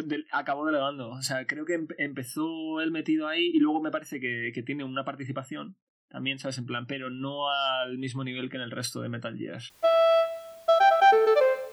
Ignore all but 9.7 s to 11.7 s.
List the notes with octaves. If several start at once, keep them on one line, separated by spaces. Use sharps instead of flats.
E5
E5
G5
E5
G5
A4
A4
D5
C5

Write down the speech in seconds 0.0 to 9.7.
acabó delegando, o sea, creo que empezó él metido ahí y luego me parece que, que, tiene una participación también, ¿sabes? En plan, pero no al mismo nivel que en el resto de Metal Gear.